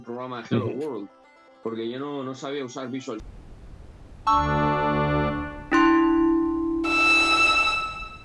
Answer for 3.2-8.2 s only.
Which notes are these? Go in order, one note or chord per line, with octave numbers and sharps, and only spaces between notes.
D2 D4 A5 C#6 E6
D4 E4 C6
E6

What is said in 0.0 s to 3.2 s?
programa de Hello. World. Porque yo no, no sabía usar Visual